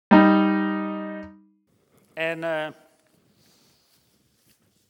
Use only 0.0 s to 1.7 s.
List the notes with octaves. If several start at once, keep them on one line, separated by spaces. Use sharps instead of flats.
G3 D#4